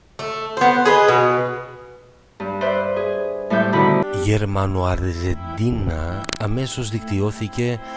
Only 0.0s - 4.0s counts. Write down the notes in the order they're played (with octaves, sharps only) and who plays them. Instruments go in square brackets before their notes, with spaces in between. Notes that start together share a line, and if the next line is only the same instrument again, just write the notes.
[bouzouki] A3
B3 C5
G#4 B4 D#5
B2
[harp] G2
B4 C5 D5 E5
G#4
A2 G3 C5 E5 G6
B2 D3 D#3 E4 B5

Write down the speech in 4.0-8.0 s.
Γερμανοαρζεντίνα αμέσως δικτυώθηκε